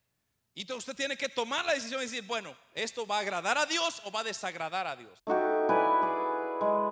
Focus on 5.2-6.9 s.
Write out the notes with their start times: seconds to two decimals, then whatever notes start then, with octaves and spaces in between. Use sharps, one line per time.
5.27 A3 D#4 F#4 G4
5.69 E4 B4 D5 G#5
6.02 G#4 D5
6.61 G#3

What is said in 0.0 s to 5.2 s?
Y usted tiene que tomar la decisión y decir, bueno, esto va a agradar a Dios o va a desagradar a Dios.